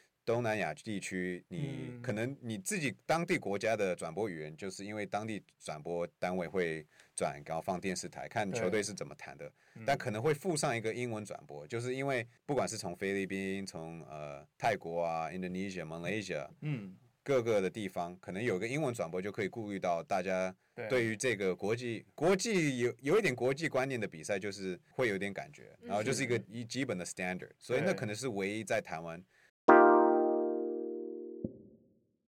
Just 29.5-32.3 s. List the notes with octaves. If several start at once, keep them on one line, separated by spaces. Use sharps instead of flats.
A#3 D#4 F4 G4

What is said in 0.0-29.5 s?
东南亚地区，你可能你自己当地国家的转播语言，就是因为当地转播单位会转，然后放电视台看球队是怎么谈的，但可能会附上一个英文转播，就是因为不管是从菲律宾、从呃泰国啊、Indonesia、Malaysia，嗯，各个的地方，可能有个英文转播就可以顾虑到大家对。于这个国际国际有有一点国际观念的比赛，就是会有点感觉，然后就是一个一基本的 standard，所以那可能是唯一在台湾。